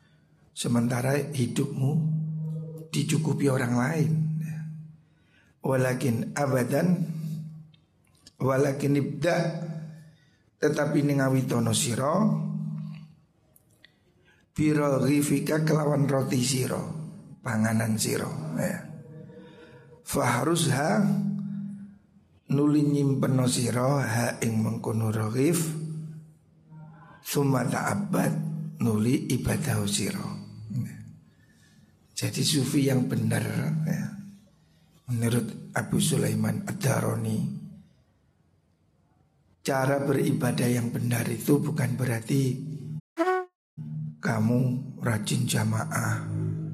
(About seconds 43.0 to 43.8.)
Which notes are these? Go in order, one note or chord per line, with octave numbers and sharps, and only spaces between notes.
E4
F#4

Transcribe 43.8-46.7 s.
Kamu rajin jamaah